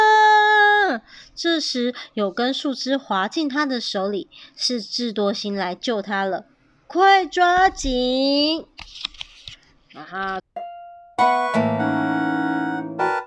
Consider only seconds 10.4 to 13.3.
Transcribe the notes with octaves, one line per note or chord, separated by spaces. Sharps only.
F5
B3 B4 E5 F#5 B5 C#6
A2 E3 A#3 A4 E5
C#4 D#4 F#5
F#4 A#4 B4 D5 G5 A5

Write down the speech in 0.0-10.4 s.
了！”这时，有根树枝滑进他的手里，是智多星来救他了。快抓紧！啊哈！